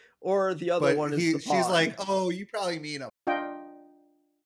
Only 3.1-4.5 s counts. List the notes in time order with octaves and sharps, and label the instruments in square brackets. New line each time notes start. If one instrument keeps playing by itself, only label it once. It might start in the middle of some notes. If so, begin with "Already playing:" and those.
[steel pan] D4 F4 D#5 G5